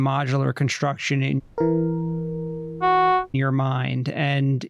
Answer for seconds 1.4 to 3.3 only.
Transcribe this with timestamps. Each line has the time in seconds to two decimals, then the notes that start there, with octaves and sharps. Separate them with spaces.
1.58 E3 A#4
2.82 F#4